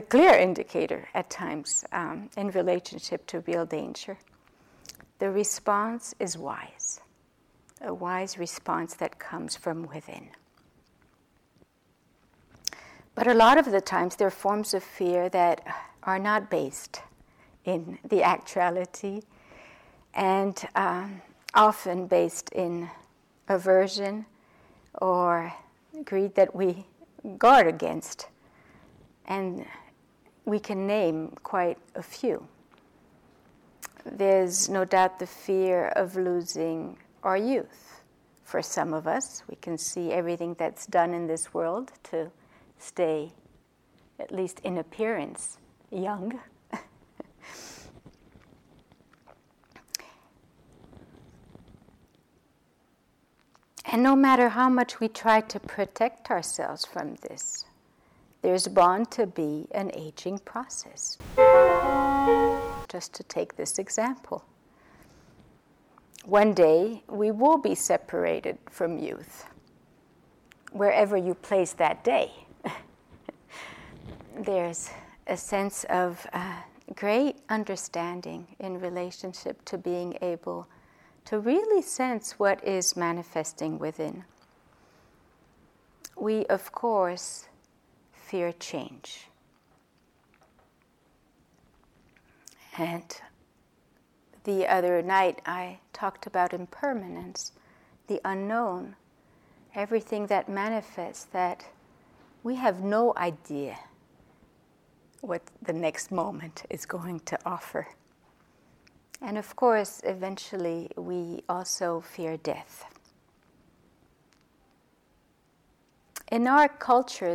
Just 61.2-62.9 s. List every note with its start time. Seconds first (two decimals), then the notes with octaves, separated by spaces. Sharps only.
61.38 A4 C5
61.53 F#4
61.67 F4
61.83 C#4
62.27 A#4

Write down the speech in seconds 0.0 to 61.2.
a clear indicator at times um, in relationship to real danger. The response is wise a wise response that comes from within. But a lot of the times, there are forms of fear that are not based in the actuality and um, often based in aversion or greed that we guard against. And we can name quite a few. There's no doubt the fear of losing our youth. For some of us, we can see everything that's done in this world to stay, at least in appearance, young. And no matter how much we try to protect ourselves from this, there's bound to be an aging process,